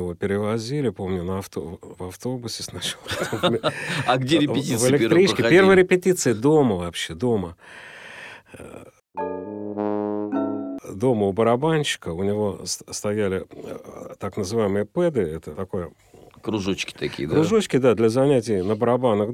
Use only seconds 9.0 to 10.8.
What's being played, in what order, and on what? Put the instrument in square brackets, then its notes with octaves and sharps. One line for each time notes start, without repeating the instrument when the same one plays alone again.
[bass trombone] F#2 [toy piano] A4 D5 A5
[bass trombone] G#2
G#2
[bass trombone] G#2 [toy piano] C#4 E4 B4 E5